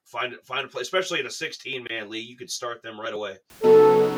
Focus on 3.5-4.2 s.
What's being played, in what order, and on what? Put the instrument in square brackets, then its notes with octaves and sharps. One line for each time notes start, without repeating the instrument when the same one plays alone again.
[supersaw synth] C#3 F#3 B3 D#4 F#4 [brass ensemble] A4